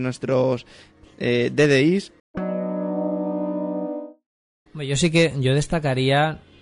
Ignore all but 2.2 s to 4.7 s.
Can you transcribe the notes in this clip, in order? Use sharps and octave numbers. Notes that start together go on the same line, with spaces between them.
F#3 B3 D4 D#4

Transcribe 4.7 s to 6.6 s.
Yo sí que, yo destacaría